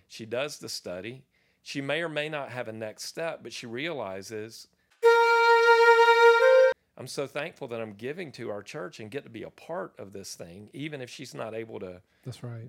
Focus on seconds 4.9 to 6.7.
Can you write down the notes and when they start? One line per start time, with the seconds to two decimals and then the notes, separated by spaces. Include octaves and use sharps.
5.03 A#4
6.41 C5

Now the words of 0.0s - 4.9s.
She does the study. She may or may not have a next step, but she realizes